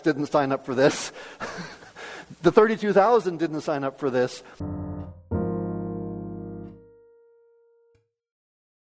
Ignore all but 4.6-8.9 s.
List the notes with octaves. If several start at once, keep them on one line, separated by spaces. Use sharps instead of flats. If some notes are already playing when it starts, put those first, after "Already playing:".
Already playing: G1 F2 D3 F#3
G#1 G#2 F3 A#4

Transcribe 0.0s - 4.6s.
didn't sign up for this. the 32,000 didn't sign up for this.